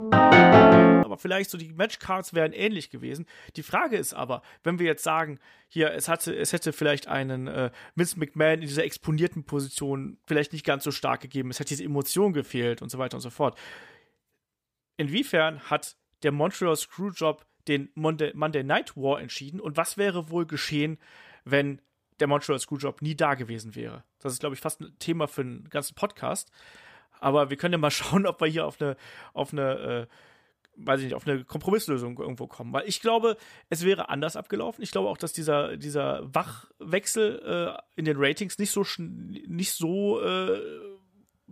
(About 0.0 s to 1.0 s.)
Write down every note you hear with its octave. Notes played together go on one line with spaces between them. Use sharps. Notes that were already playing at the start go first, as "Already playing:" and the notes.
Already playing: A3
C4 D#4
F3 F#5
A3 C#4
F3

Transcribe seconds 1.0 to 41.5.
aber vielleicht so die Matchcards wären ähnlich gewesen. Die Frage ist aber, wenn wir jetzt sagen, hier, es hatte, es hätte vielleicht einen äh, Vince McMahon in dieser exponierten Position vielleicht nicht ganz so stark gegeben, es hätte diese Emotion gefehlt und so weiter und so fort. Inwiefern hat der Montreal Screwjob den Monday, Monday Night War entschieden und was wäre wohl geschehen, wenn der Montreal Screwjob nie da gewesen wäre? Das ist, glaube ich, fast ein Thema für einen ganzen Podcast. Aber wir können ja mal schauen, ob wir hier auf eine, auf eine, äh, weiß ich nicht, auf eine Kompromisslösung irgendwo kommen. Weil ich glaube, es wäre anders abgelaufen. Ich glaube auch, dass dieser, dieser Wachwechsel äh, in den Ratings nicht so, nicht so äh,